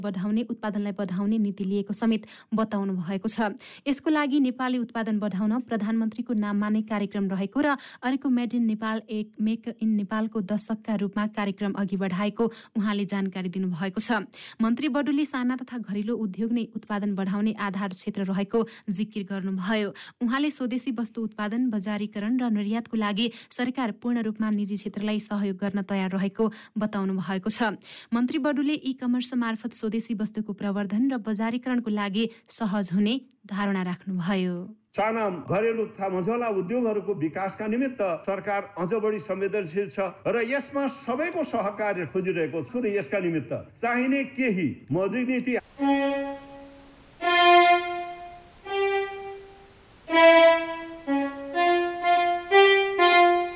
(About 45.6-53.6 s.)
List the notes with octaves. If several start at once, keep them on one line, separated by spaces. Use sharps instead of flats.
C#4
F4
G4
E4
C#4
F4
F4
G4
F4